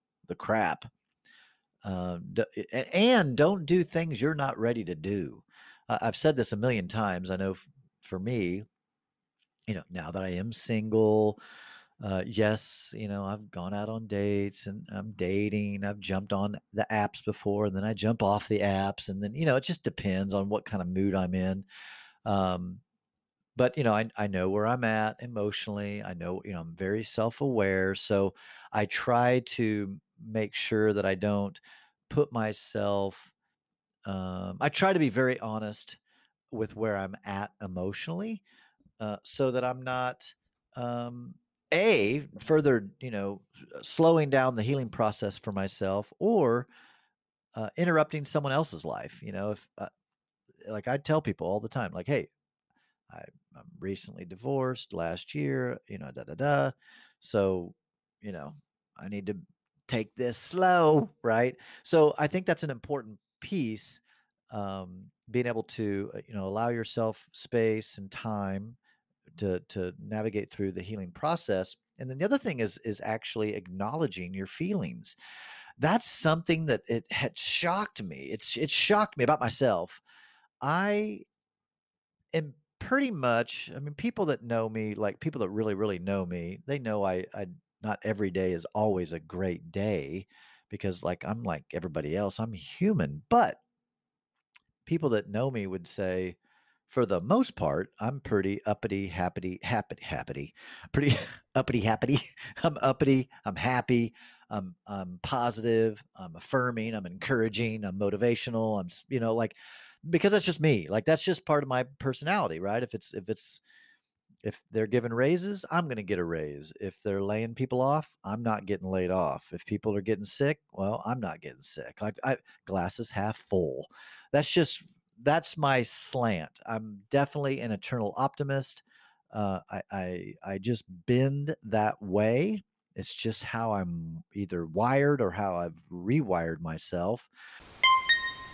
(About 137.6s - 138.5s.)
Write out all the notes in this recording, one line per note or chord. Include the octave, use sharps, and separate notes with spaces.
C6
A#6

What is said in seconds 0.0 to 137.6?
the crap uh, and don't do things you're not ready to do i've said this a million times i know f- for me you know, now that I am single, uh, yes, you know, I've gone out on dates and I'm dating. I've jumped on the apps before and then I jump off the apps. And then, you know, it just depends on what kind of mood I'm in. Um, but, you know, I, I know where I'm at emotionally. I know, you know, I'm very self aware. So I try to make sure that I don't put myself, um, I try to be very honest with where I'm at emotionally uh, so that I'm not um, a further, you know, slowing down the healing process for myself or uh, interrupting someone else's life. You know, if uh, like I tell people all the time, like, hey, I, am recently divorced last year, you know, da da da. So, you know, I need to take this slow, right? So I think that's an important piece. Um, being able to, uh, you know, allow yourself space and time to to navigate through the healing process and then the other thing is is actually acknowledging your feelings that's something that it had shocked me it's it shocked me about myself i am pretty much i mean people that know me like people that really really know me they know i i not every day is always a great day because like i'm like everybody else i'm human but people that know me would say for the most part, I'm pretty uppity, happy, happy, happy, pretty uppity, happy. I'm uppity. I'm happy. I'm I'm positive. I'm affirming. I'm encouraging. I'm motivational. I'm you know like because that's just me. Like that's just part of my personality, right? If it's if it's if they're giving raises, I'm going to get a raise. If they're laying people off, I'm not getting laid off. If people are getting sick, well, I'm not getting sick. Like I, glasses half full. That's just that's my slant. I'm definitely an eternal optimist. Uh, I, I I just bend that way. It's just how I'm either wired or how I've rewired myself,